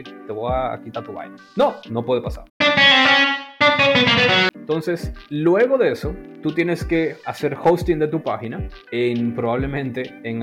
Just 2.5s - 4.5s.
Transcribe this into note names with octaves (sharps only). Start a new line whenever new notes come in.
D4
C#4
C4
C#4
D4
C#4
B3
A#3
B3
F#3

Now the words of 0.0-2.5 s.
y te voy a quitar tu vaina. No, no puede pasar.